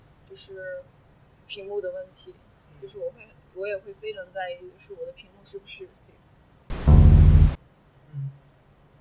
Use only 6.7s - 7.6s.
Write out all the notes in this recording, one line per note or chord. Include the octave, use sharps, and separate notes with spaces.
F1 D2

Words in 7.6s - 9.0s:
嗯，